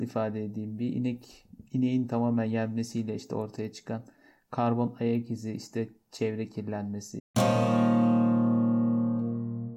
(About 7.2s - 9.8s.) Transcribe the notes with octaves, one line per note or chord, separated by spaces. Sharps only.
A#2 D#3 F3 G3 A#3 C#4